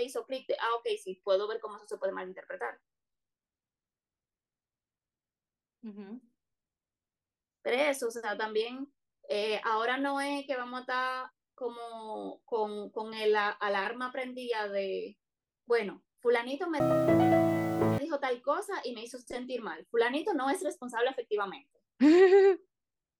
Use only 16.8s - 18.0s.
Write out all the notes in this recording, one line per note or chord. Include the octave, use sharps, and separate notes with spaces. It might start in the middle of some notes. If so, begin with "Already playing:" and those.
Already playing: C3 E3 D#5 F#5 E6
D#5
A2 E3 E5
F#5
E5
A2 E3